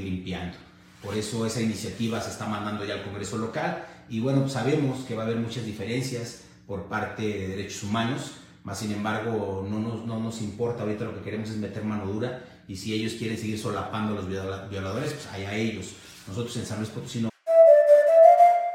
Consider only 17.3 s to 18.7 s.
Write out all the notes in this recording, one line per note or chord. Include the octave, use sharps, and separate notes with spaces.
E5
D5
D5
E5
F5
F5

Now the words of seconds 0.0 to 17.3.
limpiando. Por eso esa iniciativa se está mandando ya al Congreso local y bueno, sabemos que va a haber muchas diferencias por parte de derechos humanos, más sin embargo no nos, no nos importa, ahorita lo que queremos es meter mano dura y si ellos quieren seguir solapando a los violadores, pues allá ellos. Nosotros en San Luis Potosí no